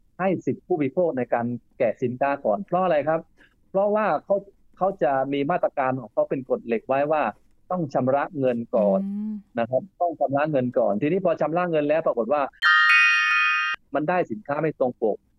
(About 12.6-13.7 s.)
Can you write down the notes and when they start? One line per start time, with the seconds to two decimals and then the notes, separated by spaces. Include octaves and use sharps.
12.62 D#6 F6 G6 A6 A#6 G7
12.89 F6 F#6 B6 C#7 D#7 F7
13.31 F6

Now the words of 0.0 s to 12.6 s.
ให้สิทธิผู้บริโภคในการแกะสินค้าก่อนเพราะอะไรครับเพราะว่าเขาเขาจะมีมาตรการของเขาเป็นกฎเหล็กไว้ว่าต้องชำระเงินก่อนมนะครับ ต้องชำระเงินก่อน ทีนี้พอชำระเงินแล้วปรากฏว่า